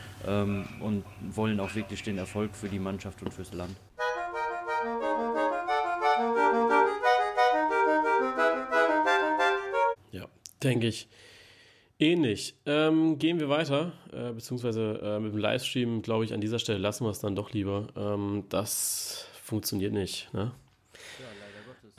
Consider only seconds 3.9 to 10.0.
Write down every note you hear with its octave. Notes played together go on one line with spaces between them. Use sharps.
B4 D#5 G#5
F4
A#4 D#5 G5
F4
A#4 D#5 G5
A#3
D#4 G#4 C#5
A#3
D#4 G#4 C#5
F4
A4 D5 F#5
F4
A4 D5 F#5
A#3
D4 G4 A#4
A#3
D4 G4 A#4
G#4
B4 D#5 F#5
G#4
B4 D#5 F#5
D#4
G4 A#4
D#4
G4 A#4
C4
E4 G#4 B4 E5
C4
E4 G#4 B4 E5
D#4
G4 C5 F5 A5
D#4
G4 C5 F5 A5
G4
A#4 C#5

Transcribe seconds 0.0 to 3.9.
ähm, und wollen auch wirklich den Erfolg für die Mannschaft und fürs Land.